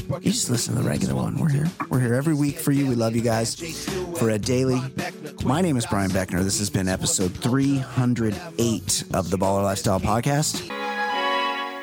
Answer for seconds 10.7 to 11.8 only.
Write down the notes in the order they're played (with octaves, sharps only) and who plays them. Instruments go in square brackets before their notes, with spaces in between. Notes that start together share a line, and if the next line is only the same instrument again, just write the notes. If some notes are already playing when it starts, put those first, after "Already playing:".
Already playing: [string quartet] G#3 C#4 G#4 B4
[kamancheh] G#5
[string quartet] A#3 C#4 F#4 C#5 [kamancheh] B5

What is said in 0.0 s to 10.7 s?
you just listen to the regular one. We're here. We're here every week for you. We love you guys. For a daily, my name is Brian Beckner. This has been episode 308 of the Baller Lifestyle podcast.